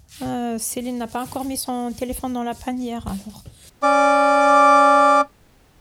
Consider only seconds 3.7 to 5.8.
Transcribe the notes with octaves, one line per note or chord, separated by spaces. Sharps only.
C#4 D5 D6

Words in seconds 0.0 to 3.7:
Euh, Céline n'a pas encore mis son téléphone dans la panière, alors